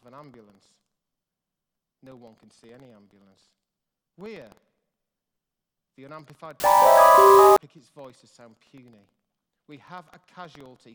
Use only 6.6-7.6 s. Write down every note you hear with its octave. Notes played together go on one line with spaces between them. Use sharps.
D5 G5 G#5 A#5 B5
C5 C#5 D#5 E5
B5 D6 D#6 G#6
G4 C6
D#5 G#5 D#6